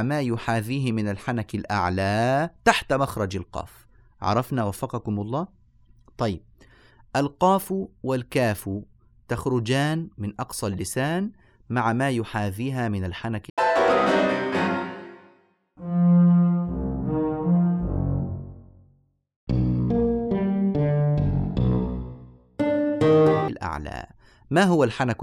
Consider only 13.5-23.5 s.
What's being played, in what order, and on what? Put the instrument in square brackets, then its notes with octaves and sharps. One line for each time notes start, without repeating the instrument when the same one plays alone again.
[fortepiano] B4 C5 E5 A5
B3 E4 F#4 G4 A#4 C#5
C2 C3 B3 C4 D#6
F#3 G3 C4 D4 D#4 G4
C3
G2 C3 F3 F#3
[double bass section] F3
C2
D#3
F3
F#1
[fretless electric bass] B1
A#3
G3
D3
F#1
B1
[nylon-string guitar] D4
D#3
G4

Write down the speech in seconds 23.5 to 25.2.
الأعلى. ما هو الحنك